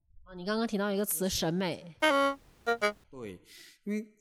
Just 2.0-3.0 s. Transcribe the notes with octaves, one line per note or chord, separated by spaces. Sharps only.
D#4
C#4
A#3
G#3